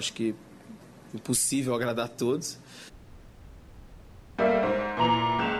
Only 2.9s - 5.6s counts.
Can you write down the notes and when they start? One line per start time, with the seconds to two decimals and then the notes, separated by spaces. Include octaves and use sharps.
4.39 G3 A3 A#3 D5 E5 F5
4.63 G#2 C5
4.97 A#2 E3 A#5 F7
5.39 F#1 C#2 F#6 E7 F7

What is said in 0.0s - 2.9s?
Acho que impossível agradar a todos,